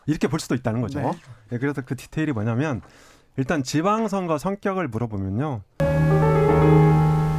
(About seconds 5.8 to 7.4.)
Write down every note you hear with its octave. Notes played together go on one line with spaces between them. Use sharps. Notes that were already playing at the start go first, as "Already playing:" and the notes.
Already playing: D#2 D#3 C#4
G4
A4
G#4
D#2 D#3 A4
G#4